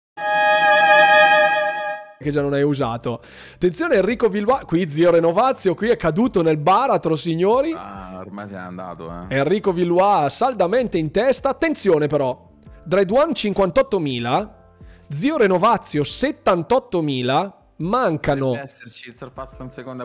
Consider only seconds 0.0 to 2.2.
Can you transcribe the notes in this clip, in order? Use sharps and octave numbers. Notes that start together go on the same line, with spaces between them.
D#5 G#5